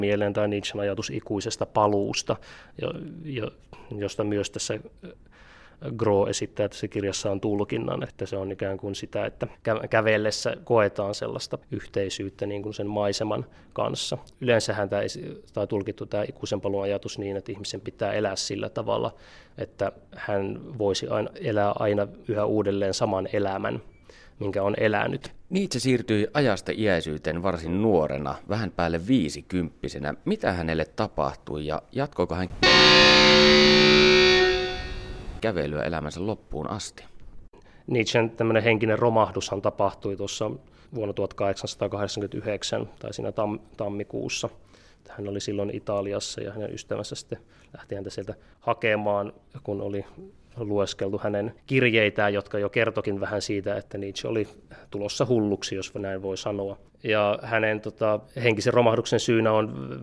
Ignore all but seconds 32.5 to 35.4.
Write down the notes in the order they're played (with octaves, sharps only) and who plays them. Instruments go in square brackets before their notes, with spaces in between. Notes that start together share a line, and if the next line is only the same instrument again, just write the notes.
[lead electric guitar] F#4 C5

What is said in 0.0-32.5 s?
mieleen tämä Nietzschen ajatus ikuisesta paluusta, jo, jo, josta myös tässä Gro esittää tässä kirjassaan tulkinnan, että se on ikään kuin sitä, että kävellessä koetaan sellaista yhteisyyttä niin kuin sen maiseman kanssa. Yleensähän tämä, tämä on tulkittu tämä ikuisen palun ajatus niin, että ihmisen pitää elää sillä tavalla, että hän voisi aina, elää aina yhä uudelleen saman elämän, minkä on elänyt. Nietzsche siirtyi ajasta iäisyyteen varsin nuorena, vähän päälle viisikymppisenä. Mitä hänelle tapahtui ja jatkoiko hän